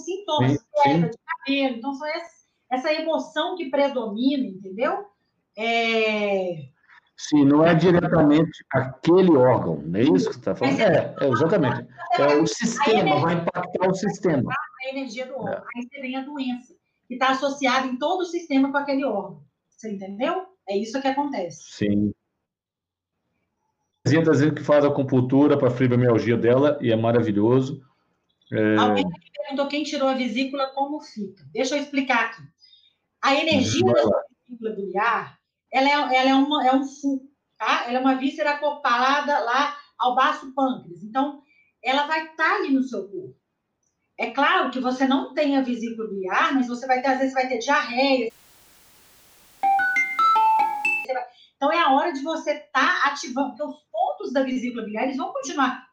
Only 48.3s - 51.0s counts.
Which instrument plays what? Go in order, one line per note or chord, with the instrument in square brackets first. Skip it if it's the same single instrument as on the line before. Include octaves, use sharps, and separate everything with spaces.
[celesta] G5
F#6
C7
E6
A5
G#5
E7